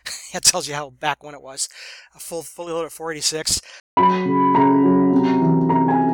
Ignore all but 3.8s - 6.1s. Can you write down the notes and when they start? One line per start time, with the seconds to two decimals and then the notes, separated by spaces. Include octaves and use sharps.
3.97 F#3 B5
4.25 C#3
4.55 C#3 A#5
4.83 F#3
5.12 C3
5.40 E3
5.69 C3 A#5
5.88 G#5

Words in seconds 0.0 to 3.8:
that tells you how back when it was. A full fully loaded 486